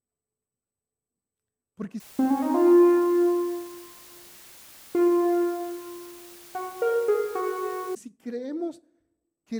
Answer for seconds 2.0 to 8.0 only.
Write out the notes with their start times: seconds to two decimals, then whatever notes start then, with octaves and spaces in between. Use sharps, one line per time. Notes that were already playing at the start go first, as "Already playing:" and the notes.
2.19 C4
2.30 C#4
2.42 D#4
2.54 F4
4.95 F4
6.55 F#4
6.82 A#4
7.08 G#4
7.35 F#4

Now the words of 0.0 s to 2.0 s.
Porque